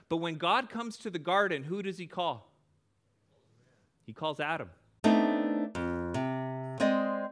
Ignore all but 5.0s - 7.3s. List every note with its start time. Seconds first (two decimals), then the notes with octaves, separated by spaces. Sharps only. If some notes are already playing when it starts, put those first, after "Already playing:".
5.04 A3 B3 C4 D4 D#4
5.75 F2
6.14 C3
6.80 G#3 C4 D5 D#5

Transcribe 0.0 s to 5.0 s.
But when God comes to the garden, who does he call? He calls Adam